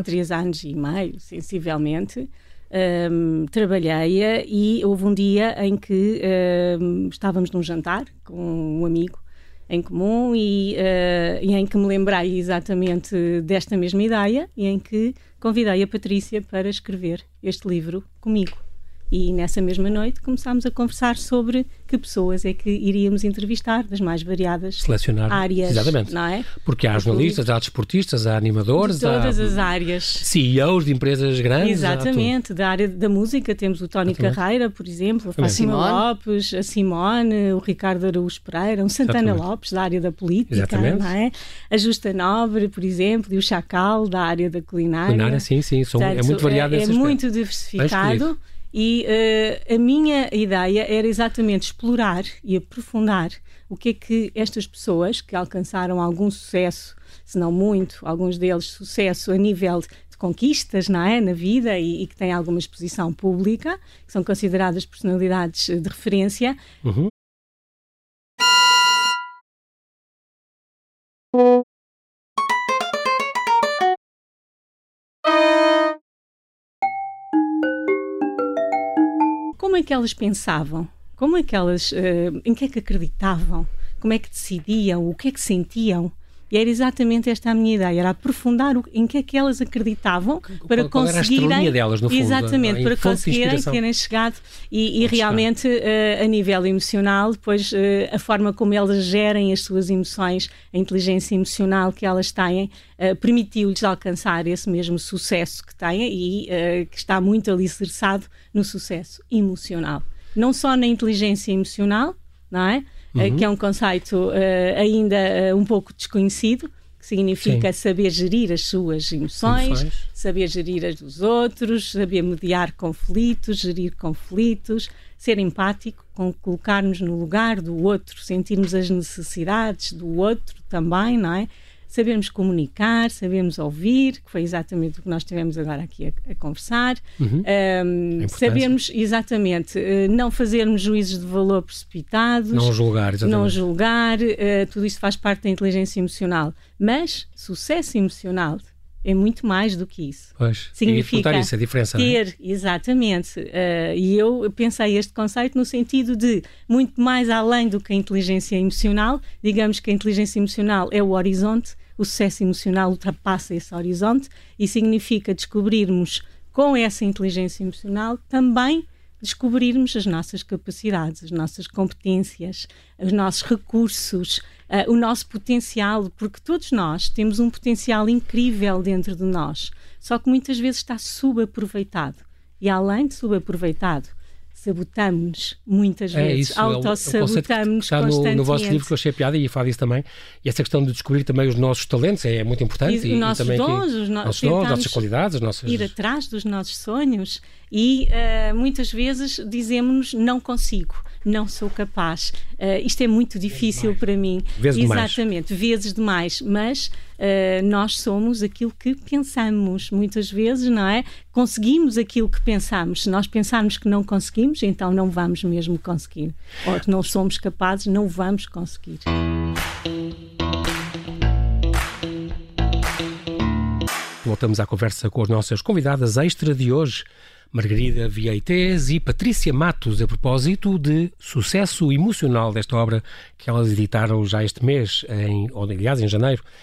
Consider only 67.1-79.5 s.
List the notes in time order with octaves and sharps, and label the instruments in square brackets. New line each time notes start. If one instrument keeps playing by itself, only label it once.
[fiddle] B5 F6
[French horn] B3
[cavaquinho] C#6
B5
C5
F5
D5
C5
C#5
B5
A#4
D5
F#4
[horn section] D#4 E4 D#5
[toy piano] G5
D#4
C5
G4
D4
B4
E5
G5
D#4
A5